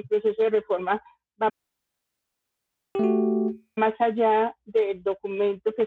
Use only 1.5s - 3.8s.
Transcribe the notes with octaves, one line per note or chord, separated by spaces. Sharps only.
A3 F#4 G4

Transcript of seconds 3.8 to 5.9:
más allá del documento que